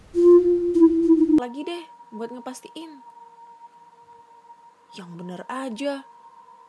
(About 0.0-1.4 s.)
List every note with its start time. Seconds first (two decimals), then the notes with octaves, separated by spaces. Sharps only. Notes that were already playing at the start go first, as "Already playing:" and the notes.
0.15 F4
0.74 E4
1.03 E4
1.17 D#4